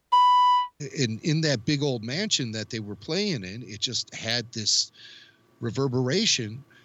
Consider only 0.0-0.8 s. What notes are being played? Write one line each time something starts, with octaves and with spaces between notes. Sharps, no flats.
B5